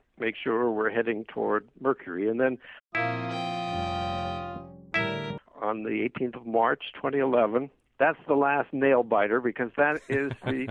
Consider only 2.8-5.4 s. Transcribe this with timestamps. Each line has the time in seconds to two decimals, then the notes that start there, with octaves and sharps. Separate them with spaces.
2.95 A#2 F3 A#3 C4 E4 F4 D#6
3.30 G5
3.70 F1 G3 C#4
4.94 A2 D3 G3 E4 A#4 E5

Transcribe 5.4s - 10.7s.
on the 18th of March 2011, that's the last nail biter because that is the